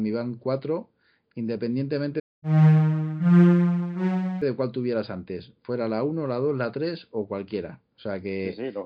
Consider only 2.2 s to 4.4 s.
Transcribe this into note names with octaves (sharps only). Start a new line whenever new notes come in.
D#3
F3
F#3